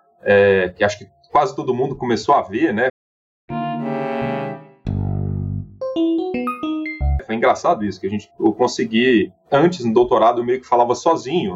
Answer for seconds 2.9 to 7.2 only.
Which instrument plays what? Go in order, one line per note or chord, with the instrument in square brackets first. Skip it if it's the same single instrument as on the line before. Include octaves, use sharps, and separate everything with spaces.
[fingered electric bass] D3 D#3 [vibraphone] A#3 [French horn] F4
[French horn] C#3 [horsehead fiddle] G4 E5
[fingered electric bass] C3 D#3 G#3
[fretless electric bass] G1
[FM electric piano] C5
E4
F#4
B3
D#6
D#4
C7
C#2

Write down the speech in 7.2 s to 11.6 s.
Foi engraçado isso, que a gente eu consegui, antes no doutorado, meio que falava sozinho,